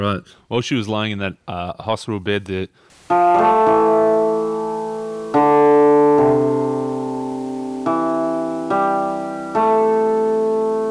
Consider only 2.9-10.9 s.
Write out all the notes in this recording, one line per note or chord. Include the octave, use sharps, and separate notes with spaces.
F3
G3 A3
E3
D3
C3
E3
G3
A3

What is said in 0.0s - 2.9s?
right. While she was lying in that uh, hospital bed, the